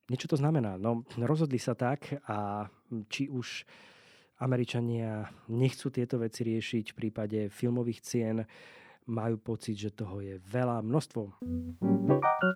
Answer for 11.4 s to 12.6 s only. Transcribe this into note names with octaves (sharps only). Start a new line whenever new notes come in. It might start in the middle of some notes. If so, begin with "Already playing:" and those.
F2 B3
A2 F#3 G3 A#3 C#4 G4
C#3 D#4 F4 G4 B4 C#5
D#5 F#5 G5 A#5 D6
F#3 C#5 F6 F#6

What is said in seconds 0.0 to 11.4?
Niečo to znamená. No, rozhodli sa tak a či už Američania nechcú tieto veci riešiť v prípade filmových cien, majú pocit, že toho je veľa, množstvo